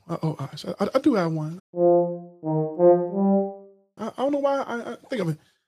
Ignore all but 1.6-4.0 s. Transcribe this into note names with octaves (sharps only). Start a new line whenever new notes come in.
F3
D#3
F3
G3